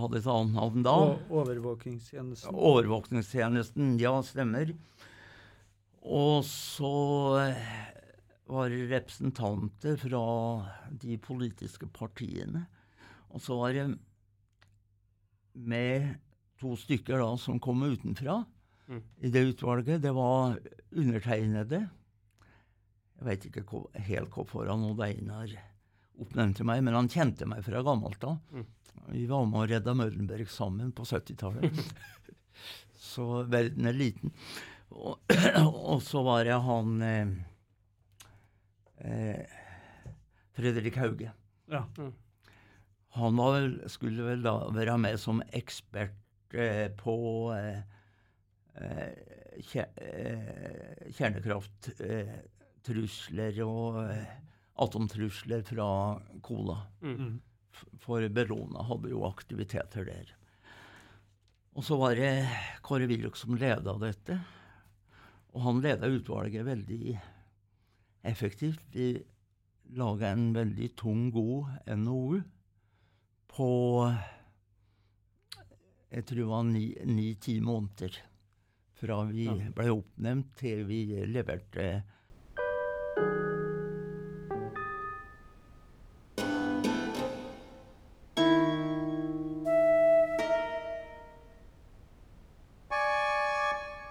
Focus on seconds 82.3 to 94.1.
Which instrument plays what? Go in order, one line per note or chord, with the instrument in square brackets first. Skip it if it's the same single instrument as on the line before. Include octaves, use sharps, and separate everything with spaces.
[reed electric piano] B4 D5 G6
[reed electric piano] D#3 F#3 F#6 [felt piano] G#4
[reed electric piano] A2 G4
D#6 A6
[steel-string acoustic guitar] E2 G2 B3 B4
E3 A3 B3
F2 C#3 C4
[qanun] D#3 E4 C#6
[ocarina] E5
[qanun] A#4 D#5
[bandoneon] D5 G#5 C#6